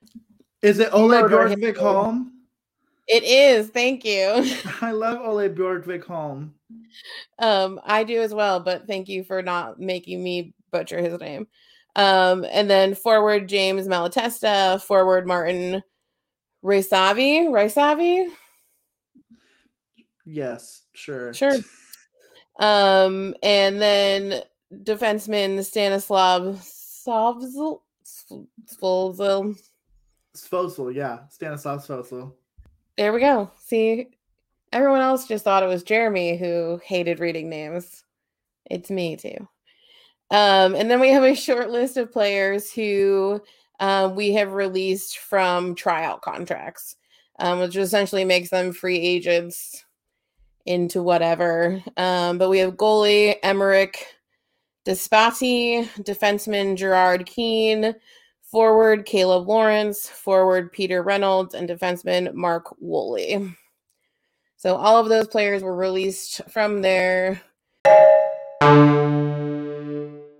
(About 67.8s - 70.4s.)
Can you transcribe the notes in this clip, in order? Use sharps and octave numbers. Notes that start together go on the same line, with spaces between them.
C#5 D#5 G#5
D3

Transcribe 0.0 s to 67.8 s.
Is it Ole. Bjorkvik Holm? It is. Thank you. I love Ole Bjorkvik Holm. Um, I do as well, but thank you for not making me butcher his name. Um, and then forward James Malatesta, forward Martin Rysavy, Rysavy, Yes, sure. sure. Um, and then defenseman Stanislav Savzel, Svozil. Svosel, yeah. Stanislav Svosel. There we go. See, everyone else just thought it was Jeremy who hated reading names. It's me too. Um, and then we have a short list of players who um, we have released from tryout contracts, um, which essentially makes them free agents into whatever. Um, but we have goalie Emmerich Despati, defenseman Gerard Keane, forward Caleb Lawrence, forward Peter Reynolds, and defenseman Mark Woolley. So all of those players were released from their